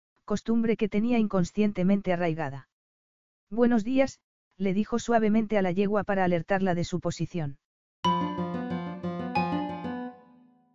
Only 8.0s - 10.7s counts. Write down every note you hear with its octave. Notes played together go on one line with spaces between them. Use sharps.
F3 B5
D4
F3
B3
F3
D4
F3
B3
F3 G#5
D4
F3
B3